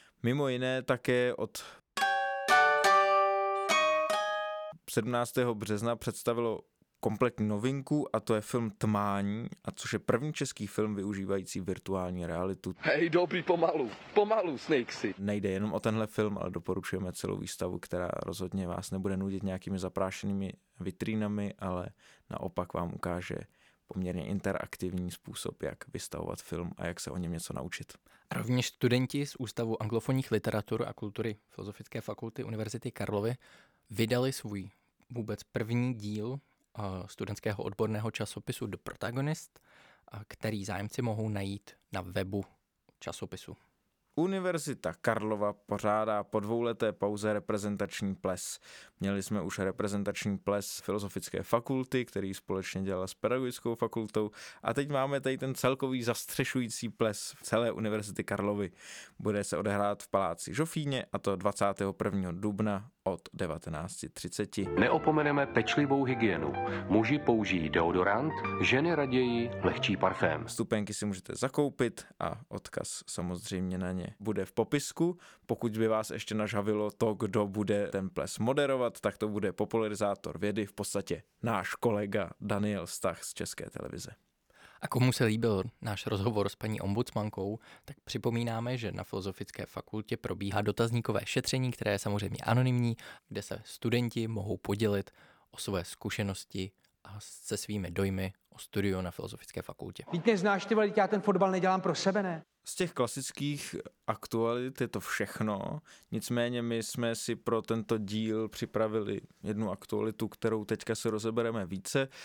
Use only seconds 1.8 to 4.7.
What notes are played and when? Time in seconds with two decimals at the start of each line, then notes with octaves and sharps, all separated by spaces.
1.97 C#5 G5
2.48 A4 D5 F#5 A5
2.84 G4 D5 D6
3.69 D#4 D#5 C#6
4.10 D#5 G#5